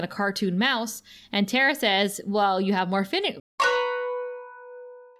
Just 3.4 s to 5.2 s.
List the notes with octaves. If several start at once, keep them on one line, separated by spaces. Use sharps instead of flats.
B4 A#5 C#6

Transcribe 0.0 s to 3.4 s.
a cartoon mouse. And Tara says, Well, you have more, fin-